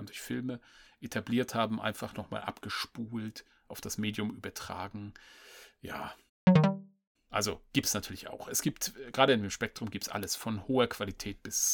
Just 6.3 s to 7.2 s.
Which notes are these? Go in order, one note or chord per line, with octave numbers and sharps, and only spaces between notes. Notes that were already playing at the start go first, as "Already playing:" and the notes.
F#3
D#3
G3